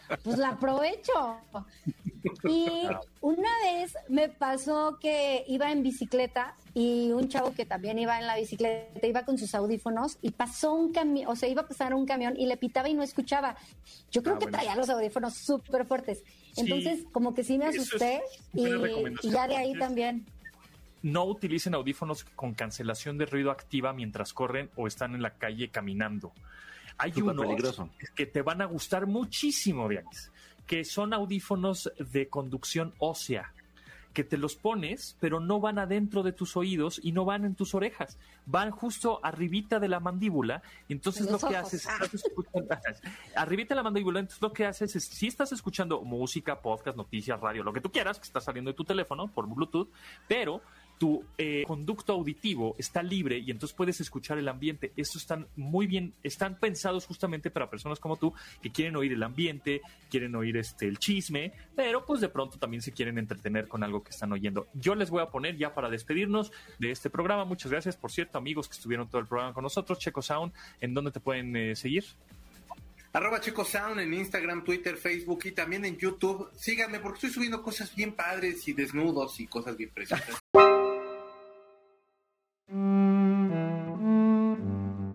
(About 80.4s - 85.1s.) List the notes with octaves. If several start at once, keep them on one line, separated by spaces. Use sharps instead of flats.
G4 D#5 C6 D#6 E6
G3
E3
A3
G2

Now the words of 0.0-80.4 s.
pues la aprovecho. Y una vez me pasó que iba en bicicleta y un chavo que también iba en la bicicleta iba con sus audífonos y pasó un camión, o sea, iba a pasar un camión y le pitaba y no escuchaba. Yo creo Ah, que bueno. traía los audífonos súper fuertes. Sí. Entonces, como que sí me asusté y, ya de ahí también. No utilicen audífonos con cancelación de ruido activa mientras corren o están en la calle caminando. Hay Súper unos peligroso. que te van a gustar muchísimo, Dianis, que son audífonos de conducción ósea, que te los pones, pero no van adentro de tus oídos y no van en tus orejas, van justo arribita de la mandíbula, entonces En lo que haces, escuchando, arribita de la mandíbula, entonces lo que haces es, si estás escuchando música, podcast, noticias, radio, lo que tú quieras, que está saliendo de tu teléfono por Bluetooth, pero tu eh, conducto auditivo está libre y entonces puedes escuchar el ambiente. Estos están muy bien, están pensados justamente para personas como tú que quieren oír el ambiente, quieren oír este el chisme, pero pues de pronto también se quieren entretener con algo que están oyendo. Yo les voy a poner ya para despedirnos de este programa. Muchas gracias, por cierto, amigos que estuvieron todo el programa con nosotros. Checo Sound, ¿en dónde te pueden eh, seguir? Arroba Chico Sound en Instagram, Twitter, Facebook y también en YouTube. Síganme porque estoy subiendo cosas bien padres y desnudos y cosas bien preciosas.